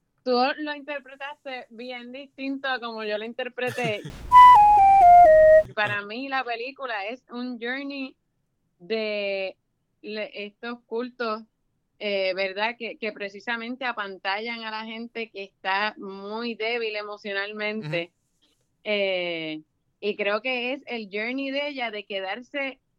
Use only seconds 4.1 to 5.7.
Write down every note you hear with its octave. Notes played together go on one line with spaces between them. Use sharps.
B5
G#5
G5
F5
D#5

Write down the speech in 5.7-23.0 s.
Para mí la película es un journey de estos cultos, eh, ¿verdad? Que, que precisamente apantallan a la gente que está muy débil emocionalmente. Eh, y creo que es el journey de ella de quedarse